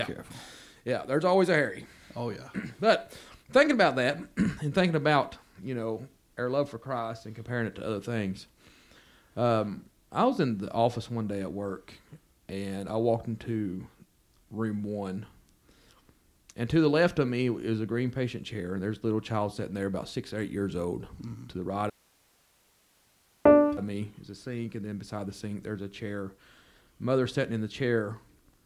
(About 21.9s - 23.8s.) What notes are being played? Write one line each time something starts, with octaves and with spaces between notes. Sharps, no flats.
D4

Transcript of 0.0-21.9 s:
Yeah. careful. Yeah, there's always a Harry. Oh, yeah. But thinking about that and thinking about, you know, our love for Christ and comparing it to other things, um, I was in the office one day at work and I walked into room one. And to the left of me is a green patient chair, and there's a little child sitting there about six or eight years old. Mhm. To the right